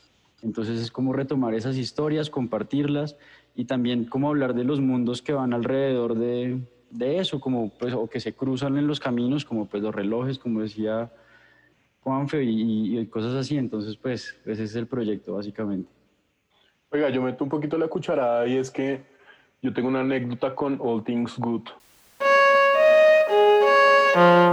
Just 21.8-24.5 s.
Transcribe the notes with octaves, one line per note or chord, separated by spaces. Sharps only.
C#5
D#5
G#4
C#5
F3